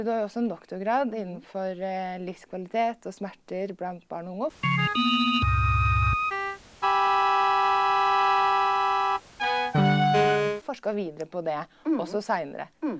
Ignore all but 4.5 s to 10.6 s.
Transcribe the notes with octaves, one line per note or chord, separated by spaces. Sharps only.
C#3 F3 C#6
G#4
A#3 B3 D#6
C#2 G2 A#2
G4
G4 G#5 B5 E6
B3 G#5
D3 G3 F#5
G#3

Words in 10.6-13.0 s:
Og forska videre på det også seinere.